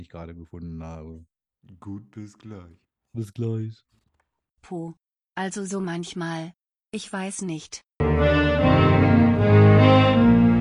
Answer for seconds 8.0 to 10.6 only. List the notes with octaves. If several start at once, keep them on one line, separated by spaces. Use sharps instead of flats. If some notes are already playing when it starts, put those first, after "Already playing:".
Already playing: D#2 D3
D4
G1 F2 C3 D#3 C4
A#3
G#1 G#2 D#3 G#3
C4
A#1 A#2 A#3